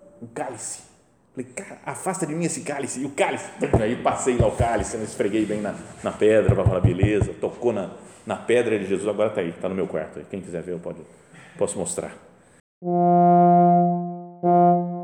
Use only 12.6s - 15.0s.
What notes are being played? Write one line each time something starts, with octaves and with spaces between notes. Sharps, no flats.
F3
F3